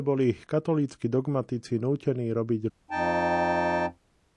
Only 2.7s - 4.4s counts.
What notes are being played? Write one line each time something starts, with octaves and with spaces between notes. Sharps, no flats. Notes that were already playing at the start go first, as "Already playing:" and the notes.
F2 D#4 G5 A5